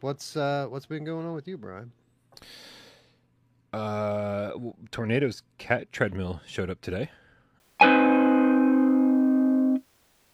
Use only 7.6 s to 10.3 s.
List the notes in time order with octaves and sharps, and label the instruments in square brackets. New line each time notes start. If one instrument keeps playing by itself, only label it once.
[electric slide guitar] C4 D#4 B4 C5 G#5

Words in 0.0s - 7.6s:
What's uh, what's been going on with you, Brian? Uh, Tornado's cat treadmill showed up today.